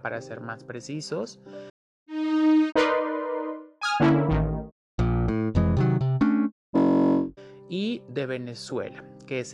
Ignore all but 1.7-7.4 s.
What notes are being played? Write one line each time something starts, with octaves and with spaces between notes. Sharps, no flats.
D#4
D#4 A#4 B4 D5 C6
G#5 D#6 F6
D3 A#3 C#4 E4
A1 D#3
A#1 A#2
A2
F1 F2 E3 G#3
C3 D#3 F#3
C3
A3 C#4 D4
F#1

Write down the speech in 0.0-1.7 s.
para ser más precisos,